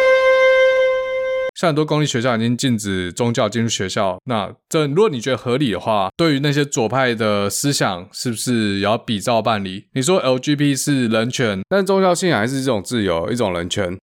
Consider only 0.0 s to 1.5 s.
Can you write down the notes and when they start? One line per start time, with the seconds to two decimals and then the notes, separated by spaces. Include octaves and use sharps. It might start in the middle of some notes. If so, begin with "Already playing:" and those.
Already playing: C5
0.82 C5